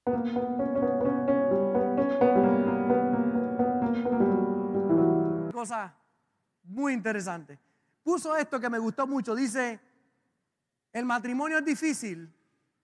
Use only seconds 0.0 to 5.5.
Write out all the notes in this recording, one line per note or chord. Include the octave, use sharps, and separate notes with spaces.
B3
A#3
B3
C#4
C#4
B3
B3
C#4
C#4
G3
B3
C#4
B3
G3
A#3
A#3
B3
A#3
B3
B3
A#3
B3
A#3
G3
F#3
G3
E3
F#3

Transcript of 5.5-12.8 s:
cosas muy interesantes. Puso esto que me gustó mucho. Dice, el matrimonio es difícil,